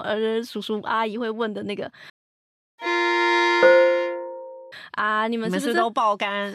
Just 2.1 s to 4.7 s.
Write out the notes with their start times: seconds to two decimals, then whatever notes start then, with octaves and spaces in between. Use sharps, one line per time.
2.81 F4 A#4
3.63 C5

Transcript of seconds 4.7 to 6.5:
啊，你们是不是，是都爆肝？